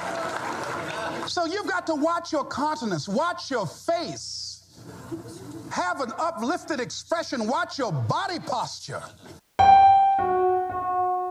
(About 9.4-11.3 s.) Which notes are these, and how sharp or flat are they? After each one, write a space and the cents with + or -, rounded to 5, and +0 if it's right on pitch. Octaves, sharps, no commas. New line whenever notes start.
G5 -5
F#4 -10
F#4 -30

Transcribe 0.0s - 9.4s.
So you've got to watch your countenance, watch your face. have an uplifted expression. Watch your body posture.